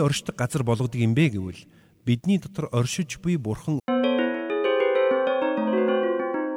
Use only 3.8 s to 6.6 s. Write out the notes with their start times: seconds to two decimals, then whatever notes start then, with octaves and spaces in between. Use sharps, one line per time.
3.88 B3 C5
4.03 A4 C#5
4.19 E4
4.34 E4
4.50 G#4
4.64 G4 C5
4.80 G4 B4
4.95 A4 C5
5.11 C4 C5
5.27 C4 C#5
5.42 D#4 C#5
5.57 A3 C#5
5.67 C5
5.73 F#4 B4
5.88 C4 C5
6.03 F4
6.20 C4
6.34 D#4